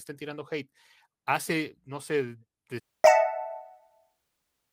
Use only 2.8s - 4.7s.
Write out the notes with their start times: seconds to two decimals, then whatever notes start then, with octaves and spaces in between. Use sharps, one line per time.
3.04 D#5 E5 F#5 A5